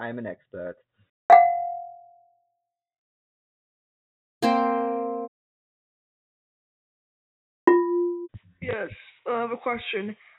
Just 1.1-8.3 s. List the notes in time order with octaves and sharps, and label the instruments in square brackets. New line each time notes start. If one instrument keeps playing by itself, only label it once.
[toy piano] F5 F#5
[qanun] A#3 C4 C5
[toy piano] F4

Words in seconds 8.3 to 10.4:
Yes, I have a question.